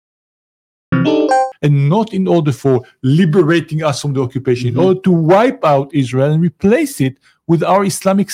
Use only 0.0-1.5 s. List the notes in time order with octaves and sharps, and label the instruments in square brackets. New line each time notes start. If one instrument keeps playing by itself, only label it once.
[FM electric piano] C3 E3 F3 C4
D4 D#4 G4 A4 D5
C5 G5